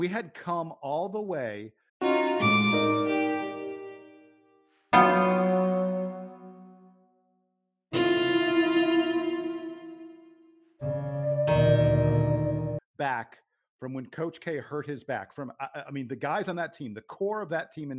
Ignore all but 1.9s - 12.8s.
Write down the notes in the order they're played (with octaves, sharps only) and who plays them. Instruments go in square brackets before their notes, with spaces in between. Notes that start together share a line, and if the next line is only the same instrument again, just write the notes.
[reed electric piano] C#4 F#4 [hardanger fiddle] D#4 F4
[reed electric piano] A2 G#3 [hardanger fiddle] D6
[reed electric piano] D#4 A#4 D5
[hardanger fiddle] G4
[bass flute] F#3 [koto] B3 F4 G5
[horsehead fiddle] E4 [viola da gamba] F4
[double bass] C#3 [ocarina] D5
[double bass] D2 A#2 [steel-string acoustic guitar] D#3 A#4